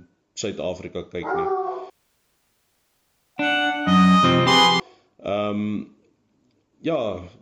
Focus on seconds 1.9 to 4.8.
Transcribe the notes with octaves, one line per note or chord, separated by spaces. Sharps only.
D4 F#5
F#2 D#5
C3 F3 C4
G4 G#4 B4 C6